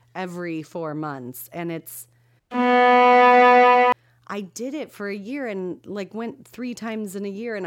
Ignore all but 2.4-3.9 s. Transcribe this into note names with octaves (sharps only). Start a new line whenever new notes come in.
B3